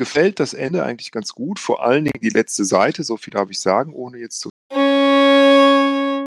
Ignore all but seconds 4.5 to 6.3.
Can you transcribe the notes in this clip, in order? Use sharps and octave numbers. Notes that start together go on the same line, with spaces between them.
C#4 C#5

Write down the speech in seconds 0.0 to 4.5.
gefällt das Ende eigentlich ganz gut. Vor allen Dingen die letzte Seite, so viel darf ich sagen, ohne jetzt zu